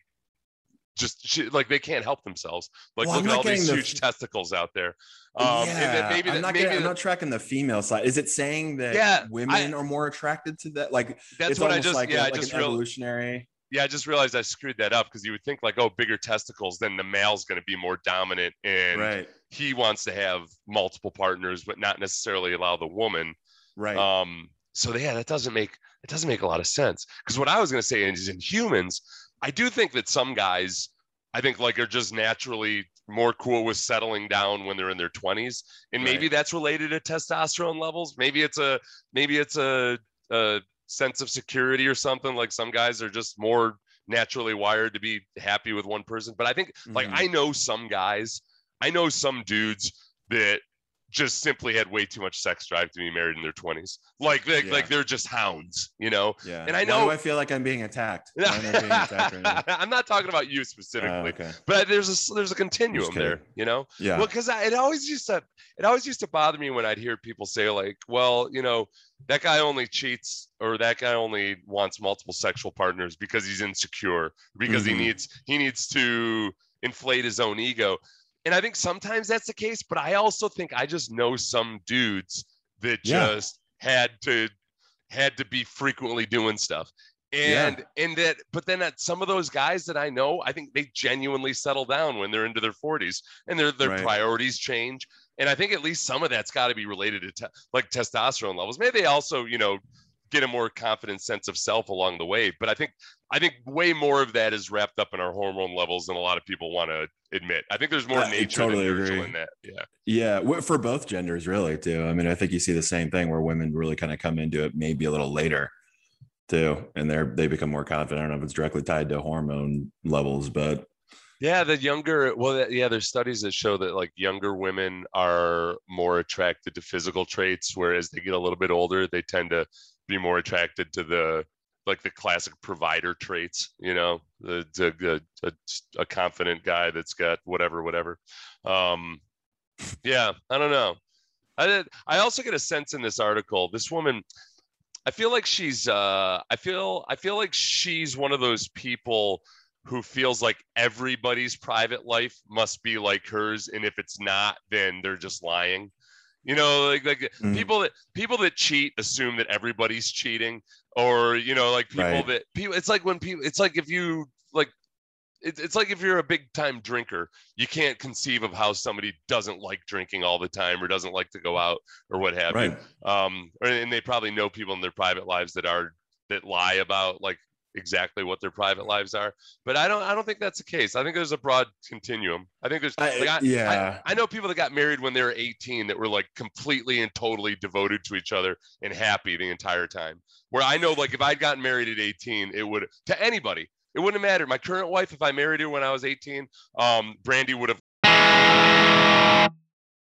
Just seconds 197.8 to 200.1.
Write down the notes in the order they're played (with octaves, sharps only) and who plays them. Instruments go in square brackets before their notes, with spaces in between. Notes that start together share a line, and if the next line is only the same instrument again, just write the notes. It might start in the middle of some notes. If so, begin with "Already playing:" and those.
[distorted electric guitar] E3 G#3